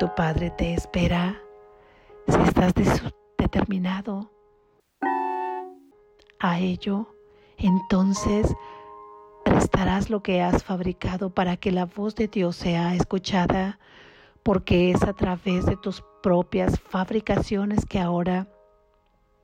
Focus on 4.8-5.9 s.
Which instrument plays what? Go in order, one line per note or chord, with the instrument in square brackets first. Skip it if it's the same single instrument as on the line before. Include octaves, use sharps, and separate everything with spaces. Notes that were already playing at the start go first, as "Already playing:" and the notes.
[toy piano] C#4 F4 [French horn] F#4 [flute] A5